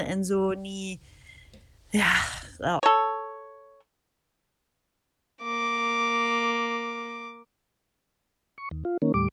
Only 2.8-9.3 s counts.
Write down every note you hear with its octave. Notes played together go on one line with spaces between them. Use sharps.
A4 C#5
A#3 D6
C#6
D#2
F4
D#3 A#3 C#4
D#2 A2 G3 D6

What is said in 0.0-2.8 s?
en zo niet... Ja, al-